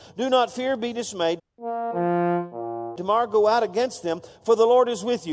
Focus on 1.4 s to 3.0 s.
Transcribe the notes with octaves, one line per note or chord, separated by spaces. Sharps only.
A#3
F3
A#2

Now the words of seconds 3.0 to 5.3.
Tomorrow go out against them, for the Lord is with you.